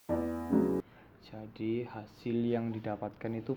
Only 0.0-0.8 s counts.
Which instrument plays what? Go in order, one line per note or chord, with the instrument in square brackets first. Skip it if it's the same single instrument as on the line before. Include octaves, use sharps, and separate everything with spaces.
[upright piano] E2 D5
C#3 F#3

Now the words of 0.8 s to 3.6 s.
Jadi, hasil yang didapatkan itu